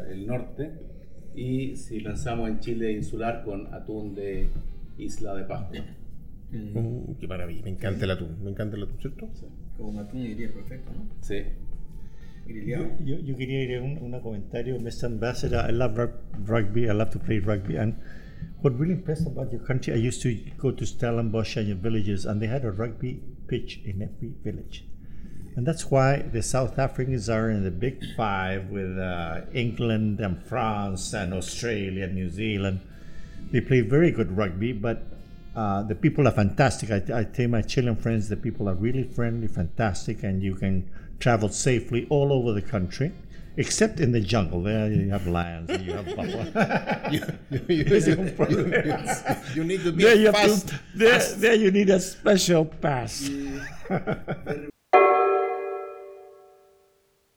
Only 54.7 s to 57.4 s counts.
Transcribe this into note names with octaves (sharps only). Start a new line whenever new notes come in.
G4 A4 A#4 D5 F#5